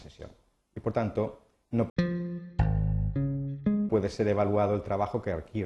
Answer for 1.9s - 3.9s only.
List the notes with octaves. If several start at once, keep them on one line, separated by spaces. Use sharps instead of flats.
F3
G#1
C#3
G#3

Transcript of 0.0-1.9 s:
sesión. Y por tanto, no